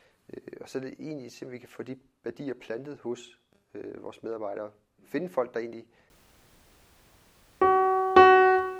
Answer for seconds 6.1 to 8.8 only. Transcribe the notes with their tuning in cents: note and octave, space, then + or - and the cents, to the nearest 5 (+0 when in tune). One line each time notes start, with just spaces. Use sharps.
F#4 +35
F#4 +20